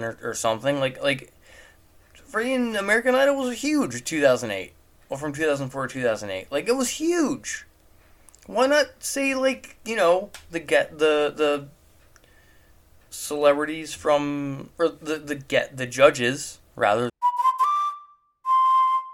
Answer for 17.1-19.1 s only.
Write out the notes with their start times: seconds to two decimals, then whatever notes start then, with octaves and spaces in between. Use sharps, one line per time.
17.23 B5
17.37 B5
17.43 C6
17.59 C6
17.64 D6
18.46 C6